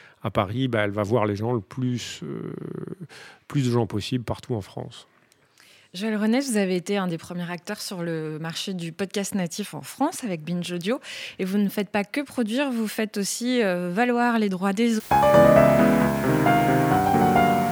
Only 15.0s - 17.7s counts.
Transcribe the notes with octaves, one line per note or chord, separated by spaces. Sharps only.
C#2 G#5
D5
C#3 E3 G#3 B3 D5
D#5
C#2 E5
C#3 E3 G#3 B3
C#2
C3 D#3
C#2 F5
C3 D#3
G2 F#5
G5
D3 F#3 A#3
F#5
G2 F5